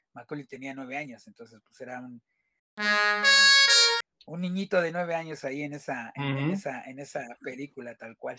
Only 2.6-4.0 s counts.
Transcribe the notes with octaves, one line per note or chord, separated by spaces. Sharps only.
G#3
C#5
A#4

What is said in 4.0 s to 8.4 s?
niñito de nueve años ahí en esa, en, esa, en esa película tal cual.